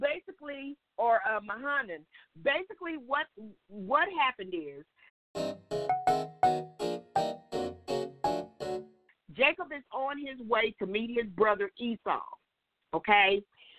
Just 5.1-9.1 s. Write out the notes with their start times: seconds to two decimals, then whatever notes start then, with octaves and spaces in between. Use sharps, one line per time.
5.35 G2 E3 G3 C4 D#4
5.71 C#3 E3 G#3
5.89 F#5
6.07 D#3 G#3 C4 E4 A4 F#5
6.43 D#3 F#3 B3 F#5
6.80 F3 A#3 D4 F4 G#4
7.16 E3 G3 A#3 D#4 G5
7.52 F2 D3 F#3 A#3
7.88 C#3 F#3 A#3 C#4 F#4
8.24 F#2 D3 F3 A3 D4 G#5
8.61 D2 D3 F#3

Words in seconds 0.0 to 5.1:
basically, or uh, Mahanaim. Basically, what what happened is